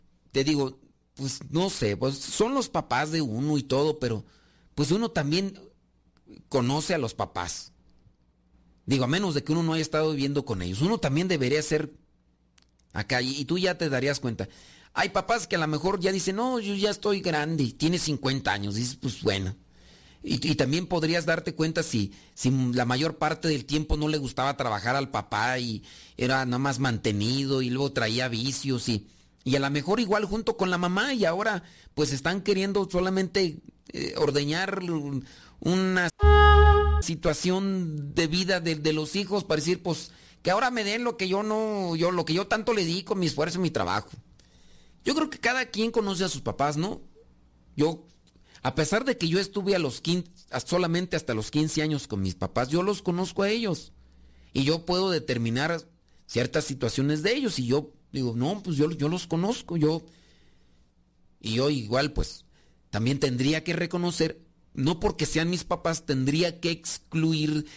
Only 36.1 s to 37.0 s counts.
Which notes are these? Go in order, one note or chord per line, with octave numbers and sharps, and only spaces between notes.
D2 G#4